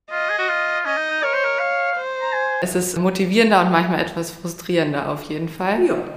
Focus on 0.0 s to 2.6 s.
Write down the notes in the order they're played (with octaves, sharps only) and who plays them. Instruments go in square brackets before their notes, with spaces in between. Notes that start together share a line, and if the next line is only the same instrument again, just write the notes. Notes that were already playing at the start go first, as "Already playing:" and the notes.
[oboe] F4 [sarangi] D#5
[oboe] G#4
F#4
F4
[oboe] C#4 [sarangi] D#5
[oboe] D#4
D#4
[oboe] A#4 [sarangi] C#5
[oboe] C5
A#4
F5
[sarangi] C5
[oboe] A#5
G#5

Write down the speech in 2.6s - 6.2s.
ist es motivierender und manchmal etwas frustrierender auf jeden Fall. Ja,